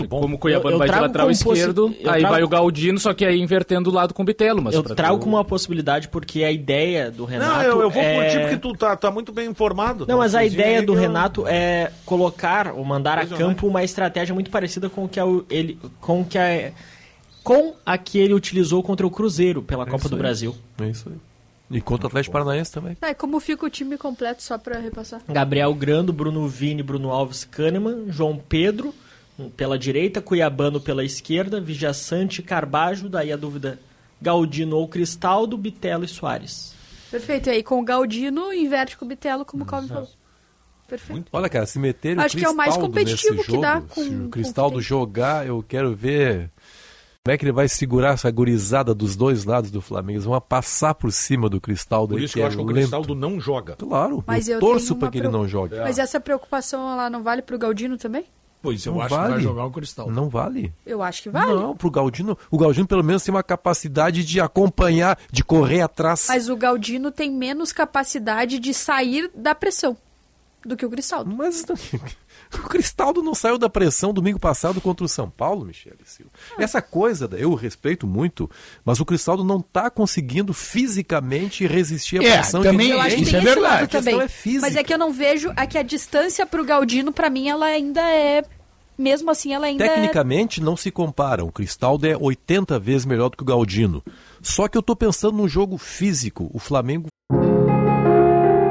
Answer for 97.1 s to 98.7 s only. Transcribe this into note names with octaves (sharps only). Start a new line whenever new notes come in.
C#2 C#3 F3 G#3
G#4
G#4
F4
G4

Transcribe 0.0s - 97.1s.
Como o Cuiabano Eu- eu vai de lateral esquerdo, aí trago- vai o Galdino, só que aí invertendo o lado com o Bitelo. Mas Eu trago como uma possibilidade porque a ideia do Renato. Não, eu, eu vou é... curtir porque tu tá, tá muito bem informado. Não, mas a ideia do Renato é colocar ou mandar a Pois é, campo uma estratégia muito parecida com o que a, ele com o que a, com a que ele utilizou contra o Cruzeiro pela Copa isso do aí. Brasil. É isso aí. E contra o Atlético Paranaense também. Tá, e como fica o time completo, só pra repassar? Gabriel Grando, Bruno Vini, Bruno Alves Kahneman, João Pedro pela direita, Cuiabano pela esquerda, Vijaçante, Carbajo, daí a dúvida Galdino ou Cristaldo, Bitelo e Soares. Perfeito. E aí com o Galdino, inverte com o Bitelo, como o Calvin falou. Perfeito. Olha, cara, se meter Acho que é o mais competitivo que dá com- Se com o o Cristaldo jogar, eu quero ver como é que ele vai segurar essa gurizada dos dois lados do Flamengo. Eles vão passar por cima do Cristaldo. Por isso que eu é acho que o lento. Cristaldo não joga. Claro, Mas eu eu torço para que ele pro- não jogue. Mas essa preocupação ela não vale pro Galdino também? Pois eu Não acho que vai vale. jogar o Cristal. Não vale. Eu acho que vale. Não, pro Galdino, o Galdino pelo menos tem uma capacidade de acompanhar, de correr atrás. Mas o Galdino tem menos capacidade de sair da pressão do que o Cristaldo. Mas o Cristaldo não saiu da pressão domingo passado contra o São Paulo, Michele Silva. Essa coisa, eu respeito muito, mas o Cristaldo não está conseguindo fisicamente resistir à É, pressão também de Eu acho que ninguém. tem Isso é verdade. também. é física. Mas é que eu não vejo é que a distância pro Galdino, pra mim, ela ainda é. Mesmo assim, ela ainda Tecnicamente não se comparam. O Cristaldo é 80 vezes melhor do que o Galdino. Só que eu tô pensando num jogo físico. O Flamengo